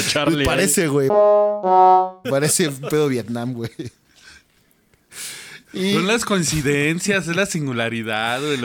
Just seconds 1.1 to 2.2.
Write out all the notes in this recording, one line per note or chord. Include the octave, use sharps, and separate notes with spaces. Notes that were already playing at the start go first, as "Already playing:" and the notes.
Already playing: G#3
F#3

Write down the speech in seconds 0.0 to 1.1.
Charlie Parece, güey.